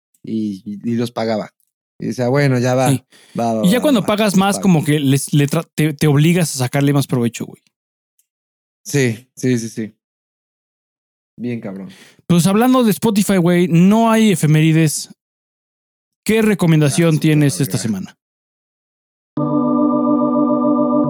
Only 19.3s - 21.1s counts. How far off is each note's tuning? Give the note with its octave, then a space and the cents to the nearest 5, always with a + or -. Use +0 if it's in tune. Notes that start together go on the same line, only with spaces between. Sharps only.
D3 +0 B3 +0 D4 +20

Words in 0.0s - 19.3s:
Y, y, y los pagaba. Y decía, bueno, ya va. Sí. va, va, Y ya va, cuando pagas más, como que les, le te, te obligas a sacarle más provecho, güey. Sí, sí, sí, sí. Bien, cabrón. Pues hablando de Spotify, güey, no hay efemérides. ¿Qué recomendación Ah, tienes esta semana?